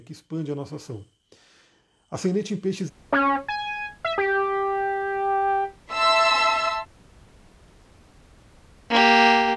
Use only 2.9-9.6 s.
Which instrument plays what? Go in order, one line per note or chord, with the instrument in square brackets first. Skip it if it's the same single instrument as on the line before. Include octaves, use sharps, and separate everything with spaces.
[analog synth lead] C#4
G#5
E5
G4
[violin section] E5 A5 C6 E6
[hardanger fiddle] A#3 G4